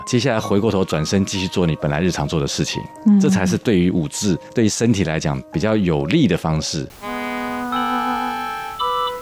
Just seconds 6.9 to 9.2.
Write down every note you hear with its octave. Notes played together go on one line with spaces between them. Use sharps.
G#3 B3
A4 G5 G#5 E6 F#7
B4 B5 D6 E6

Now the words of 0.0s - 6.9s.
接下来回过头转身继续做你本来日常做的事情，嗯、这才是对于五志、对于身体来讲比较有利的方式。